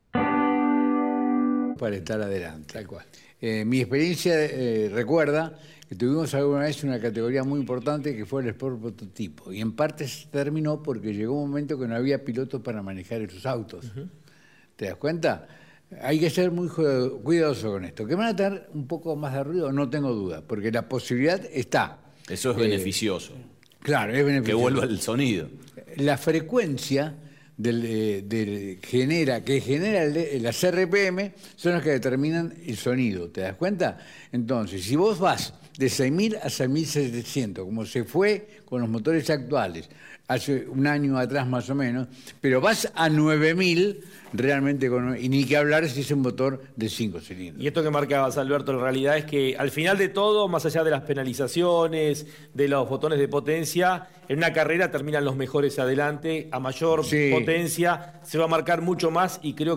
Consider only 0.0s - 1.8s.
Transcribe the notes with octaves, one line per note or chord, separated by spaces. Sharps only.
B3 D4 G4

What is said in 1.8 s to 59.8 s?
para estar adelante. Tal cual. mi experiencia eh, recuerda que tuvimos alguna vez una categoría muy importante que fue el Sport Prototipo. Y en parte se terminó porque llegó un momento que no había pilotos para manejar esos autos. ¿Te das cuenta? Hay que ser muy cuidadoso con esto. ¿Que van a tener un poco más de ruido? No tengo duda, porque la posibilidad está. Eso es Eh, beneficioso. Claro, es Que beneficioso. vuelva el sonido. La frecuencia del, eh, del- genera, que genera el- las RPM son las que determinan el sonido, ¿te das cuenta? Entonces, si vos vas de 6.000 a 6.700, como se fue con los motores actuales, hace un año atrás más o menos, pero vas a 9.000 realmente, con, y ni que hablar si es un motor de 5 cilindros. Y esto que marcabas, Alberto, en realidad es que al final de todo, más allá de las penalizaciones, de los botones de potencia, en una carrera terminan los mejores adelante, a mayor potencia, se va a marcar mucho más y creo